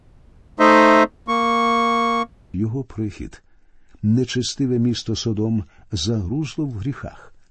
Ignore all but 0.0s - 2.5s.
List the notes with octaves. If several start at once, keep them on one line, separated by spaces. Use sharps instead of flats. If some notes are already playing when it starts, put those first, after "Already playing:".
A3 D#4 C5 D#5 E5
A#3 C#6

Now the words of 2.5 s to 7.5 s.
його прихід. Нечистиве місто Содом загрузло в гріхах